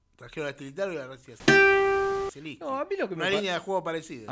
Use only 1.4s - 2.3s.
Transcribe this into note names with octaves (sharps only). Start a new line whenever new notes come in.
G4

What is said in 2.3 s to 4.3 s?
No, a mí lo que me Una línea de juego parecida.